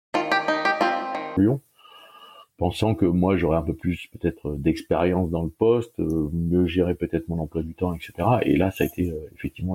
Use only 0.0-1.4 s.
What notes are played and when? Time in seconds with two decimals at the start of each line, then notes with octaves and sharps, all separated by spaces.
0.14 D#3 F4
0.32 G4
0.48 D#4
0.65 G4
0.81 C4 F4
1.15 D#3